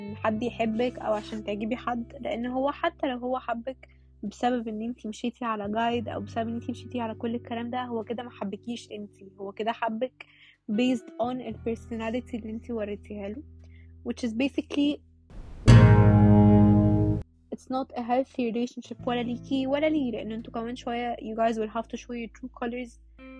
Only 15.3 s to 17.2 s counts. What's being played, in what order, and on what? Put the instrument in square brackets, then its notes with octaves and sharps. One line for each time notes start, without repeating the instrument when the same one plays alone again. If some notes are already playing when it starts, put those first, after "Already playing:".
[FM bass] A#1 [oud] G#2 D#3 [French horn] G#3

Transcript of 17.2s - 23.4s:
it's not a healthy relationship ولا ليكي ولا ليه لأن أنتوا كمان شوية you guys will have to show your true colors